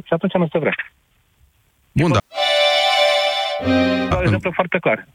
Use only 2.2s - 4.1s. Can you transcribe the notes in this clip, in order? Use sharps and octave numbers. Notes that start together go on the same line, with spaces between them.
D5 E5 F#5 G5 C6 A6
F#2 C4 G4 D#5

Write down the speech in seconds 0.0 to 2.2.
Și atunci nu se vrea. Bun, Vă da.